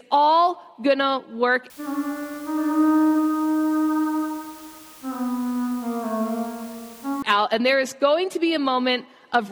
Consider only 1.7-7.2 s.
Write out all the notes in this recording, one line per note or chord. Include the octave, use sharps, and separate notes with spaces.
D4
C#4
D4
D#4
D4
D#4
D#4
C4
B3
A#3
A3
A#3
C#4